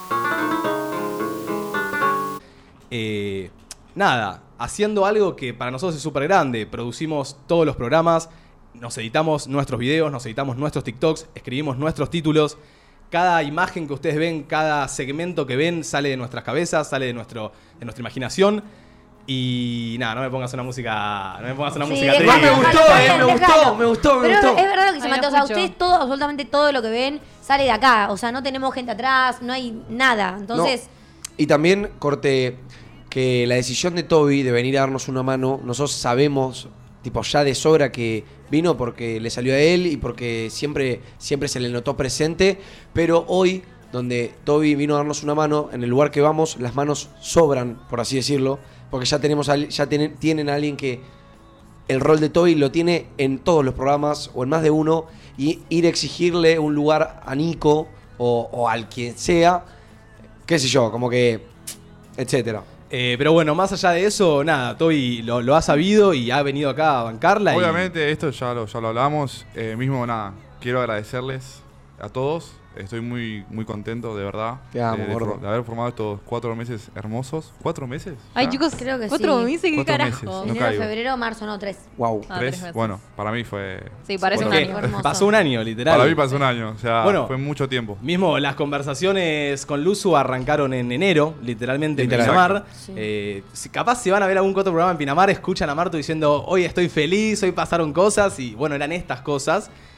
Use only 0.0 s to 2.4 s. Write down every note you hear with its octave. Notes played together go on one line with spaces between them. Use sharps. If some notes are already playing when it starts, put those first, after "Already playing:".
Already playing: F#3
A#2 C#4
D4
E4
F3 A3 D#4
E4
C#3 D#4
F3 G#3
A2
E3 G#3
G2 D4
D4
D3 G3 C#4